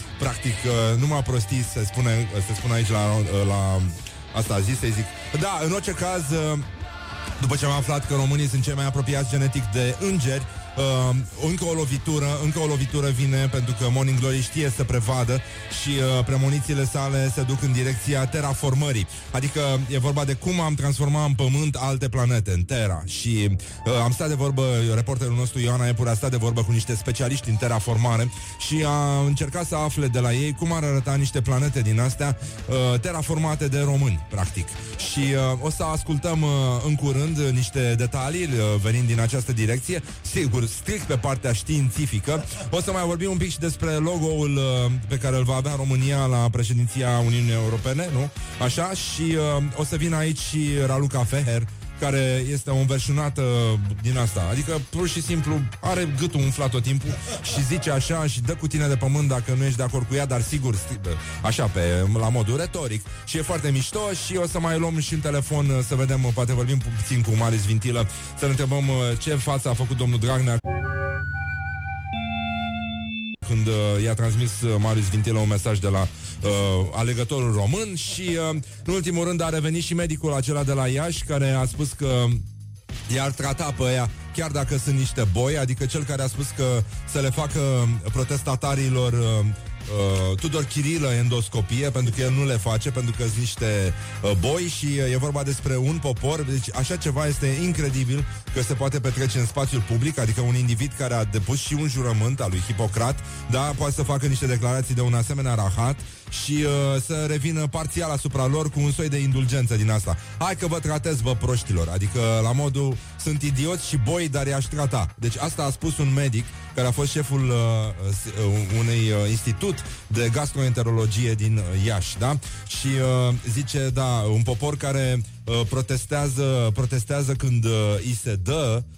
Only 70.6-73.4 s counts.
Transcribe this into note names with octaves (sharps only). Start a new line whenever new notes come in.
E2 G2 C#3 F#4 C#5 G5
G4 C#5 F#6
G5
A3 F5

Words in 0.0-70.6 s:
Practic, uh, numai prostii se spune, se spune aici la, uh, la asta a zis, să zic. Da, în orice caz, uh, după ce am aflat că românii sunt cei mai apropiați genetic de îngeri, uh, încă o lovitură, încă o lovitură vine pentru că Morning Glory știe să prevadă și uh, premonițiile sale se duc în direcția terraformării. Adică e vorba de cum am transformat în pământ alte planete, în Terra. Și uh, am stat de vorbă, reporterul nostru Ioana Epure a stat de vorbă cu niște specialiști în terraformare și a încercat să afle de la ei cum ar arăta niște planete din astea uh, terraformate de români, practic. Și uh, o să ascultăm uh, în curând uh, niște detalii uh, venind din această direcție, sigur, strict pe partea științifică. O să mai vorbim un pic și despre logo-ul uh, pe care îl va avea România la președinția Uniunii Europene, nu? Așa, și uh, o să vină aici și Raluca Feher, care este o înverșunată din asta. Adică, pur și simplu, are gâtul umflat tot timpul și zice așa și dă cu tine de pământ dacă nu ești de acord cu ea, dar sigur, sti- așa, pe, la modul retoric. Și e foarte mișto și o să mai luăm și un telefon să vedem, poate vorbim puțin cu Marius Vintilă, să ne întrebăm uh, ce față a făcut domnul Dragnea